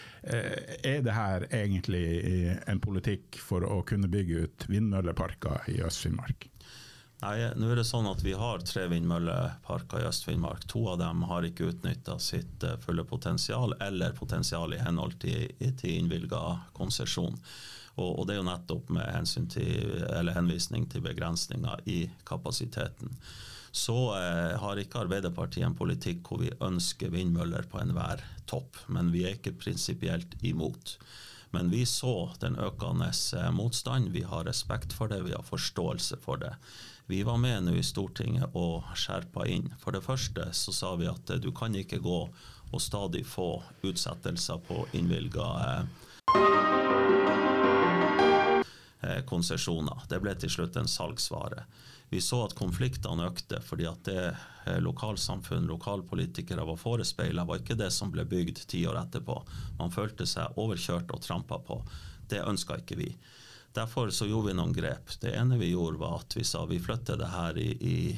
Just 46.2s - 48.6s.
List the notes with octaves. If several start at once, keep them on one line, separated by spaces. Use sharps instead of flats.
C6
G3 D#5 D#6
D#4
C4
G2
G3
D#4
C4
G2
F3
D#4
A#3 G4 G5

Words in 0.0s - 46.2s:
Eh, er det her egentlig en politikk for å kunne bygge ut vindmølleparker i Øst-Finnmark? Nei, nå er det sånn at Vi har tre vindmølleparker i Øst-Finnmark. To av dem har ikke utnytta sitt eh, fulle potensial, eller potensial i henhold til, til innvilga konsesjon. Og, og, Det er jo nettopp med til, henvisning til begrensninger i kapasiteten. Så eh, har ikke Arbeiderpartiet en politikk hvor vi ønsker vindmøller på enhver topp, men vi er ikke prinsipielt imot. Men vi så den økende eh, motstand. Vi har respekt for det, vi har forståelse for det. Vi var med nå i Stortinget og skjerpa inn. For det første så sa vi at eh, du kan ikke gå og stadig få utsettelser på innvilga eh,